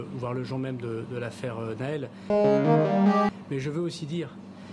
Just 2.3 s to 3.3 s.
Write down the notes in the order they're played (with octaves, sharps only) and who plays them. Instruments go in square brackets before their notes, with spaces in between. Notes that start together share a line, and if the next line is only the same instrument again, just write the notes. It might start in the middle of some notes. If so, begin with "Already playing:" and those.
Already playing: [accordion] G#3
[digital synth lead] C#3
[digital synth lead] D#3 [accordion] A#3
[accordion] G#3
[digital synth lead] G3 [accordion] A#3
[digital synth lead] G#3 [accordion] G4